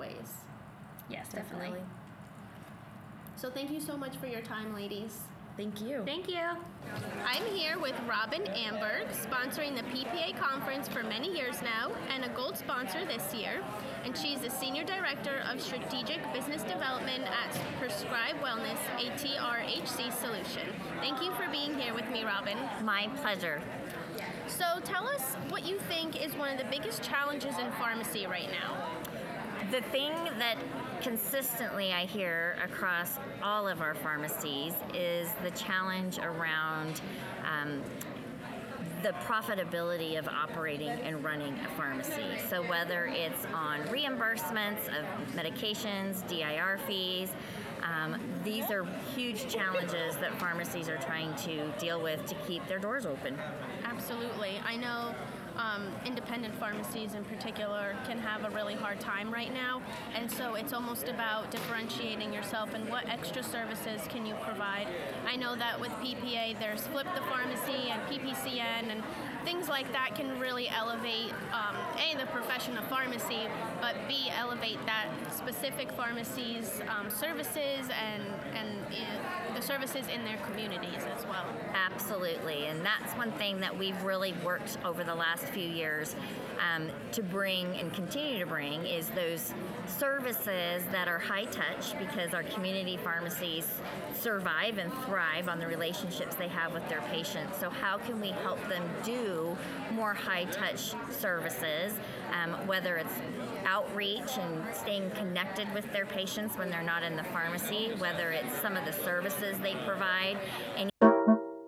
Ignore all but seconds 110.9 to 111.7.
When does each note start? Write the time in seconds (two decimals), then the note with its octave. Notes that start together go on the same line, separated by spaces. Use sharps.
111.02 A3 E4 G4 A#4 C#5
111.27 A3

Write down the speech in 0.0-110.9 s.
ways. Yes definitely, definitely. so thank you so much for your time ladies Thank you. Thank you. I'm here with Robin Amberg, sponsoring the PPA conference for many years now and a gold sponsor this year. And she's the Senior Director of Strategic Business Development at Prescribe Wellness, a TRHC solution. Thank you for being here with me, Robin. My pleasure. So tell us what you think is one of the biggest challenges in pharmacy right now. The thing that consistently I hear across all of our pharmacies is the challenge around um, the profitability of operating and running a pharmacy. So whether it's on reimbursements of medications, DIR fees, um, these are huge challenges that pharmacies are trying to deal with to keep their doors open. Absolutely. I know um, independent pharmacies in particular can have a really hard time right now. And so it's almost about differentiating yourself and what extra services can you provide. I know that with PPA, there's Flip the Pharmacy and PPCN and things like that can really elevate um, a the profession of pharmacy, but b elevate that specific pharmacy's um, services and and uh, the services in their communities as well. Absolutely, and that's one thing that we've really worked over the last few years um, to bring and continue to bring is those services that are high touch because our community pharmacies survive and thrive on the relationships they have with their patients. So how can we help them do more high touch services, um, whether it's outreach and staying connected with their patients when they're not in the pharmacy, whether it's some of the services they provide. And